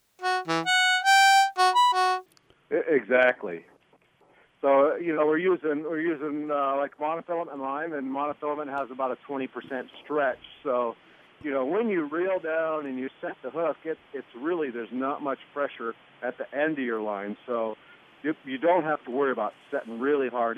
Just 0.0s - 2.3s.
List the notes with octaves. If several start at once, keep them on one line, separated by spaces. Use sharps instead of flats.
F#4
E3
F#5
G5
F#4
B5
F#4